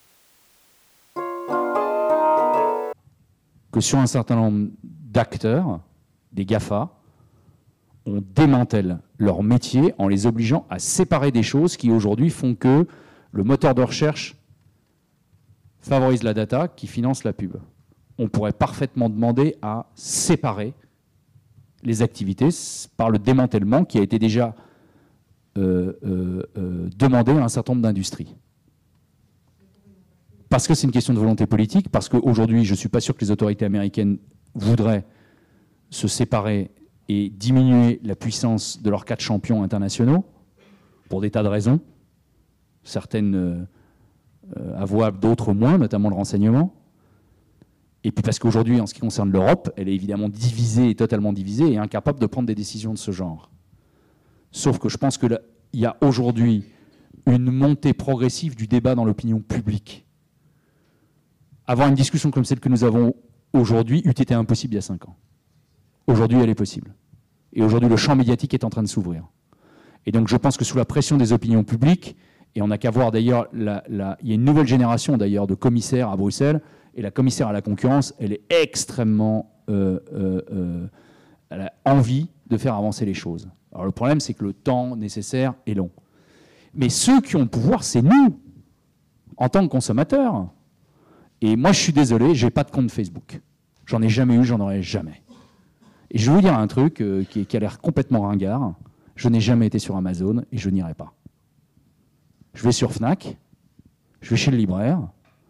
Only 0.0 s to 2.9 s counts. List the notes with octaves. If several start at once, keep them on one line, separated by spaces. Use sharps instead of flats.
F4 C#5
B3 D4 F4
G#4 D5 D#5 A5
D#4
B3 A#4 B4
A4 C#5 D5 E5